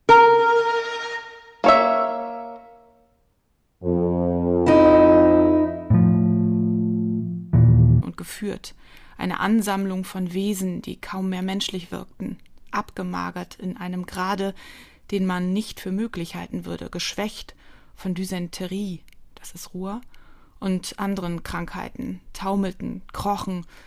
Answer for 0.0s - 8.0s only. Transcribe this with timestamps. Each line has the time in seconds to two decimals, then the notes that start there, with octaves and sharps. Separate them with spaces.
0.09 A#4
1.64 A#3 C#5 E5
3.84 F2
4.66 D#4 E4
5.90 A2 F3
7.53 D#2 A#2 E3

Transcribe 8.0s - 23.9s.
und geführt. Eine Ansammlung von Wesen, die kaum mehr menschlich wirkten, abgemagert in einem Grade, den man nicht für möglich halten würde, geschwächt von Dysenterie, das ist Ruhr, und anderen Krankheiten, taumelten, krochen